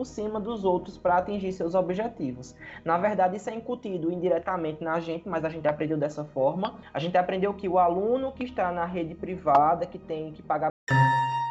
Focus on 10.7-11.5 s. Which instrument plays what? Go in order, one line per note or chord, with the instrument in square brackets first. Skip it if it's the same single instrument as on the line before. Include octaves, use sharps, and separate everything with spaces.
[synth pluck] C3 A6 [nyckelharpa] A#5